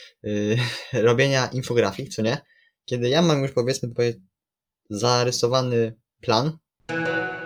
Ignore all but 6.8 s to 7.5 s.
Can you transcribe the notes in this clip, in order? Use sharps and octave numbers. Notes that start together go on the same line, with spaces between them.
E3
F#3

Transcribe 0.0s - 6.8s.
yy, robienia infografik, co nie, kiedy ja mam już powiedzmy zarysowany plan,